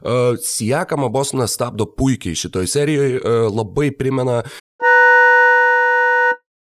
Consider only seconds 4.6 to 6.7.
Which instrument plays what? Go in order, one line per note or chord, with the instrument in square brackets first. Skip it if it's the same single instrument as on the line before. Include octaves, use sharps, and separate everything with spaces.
[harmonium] B4 A#5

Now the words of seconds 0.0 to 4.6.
Sijakamą Bostonas stabdo puikiai puikiai šitoj serijoje, labai primena